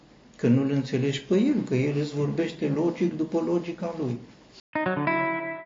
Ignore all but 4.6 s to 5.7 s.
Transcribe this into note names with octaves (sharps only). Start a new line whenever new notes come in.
D#4
F#3
D3
E4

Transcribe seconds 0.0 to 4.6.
că nu-l înțelegi pe el, că el îți vorbește logic după logica lui.